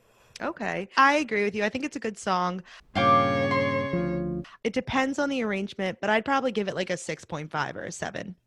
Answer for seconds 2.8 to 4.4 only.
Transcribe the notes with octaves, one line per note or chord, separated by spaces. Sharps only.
G2 A#2 C#3 C#5 F5 G5 D6
C6
D2 F3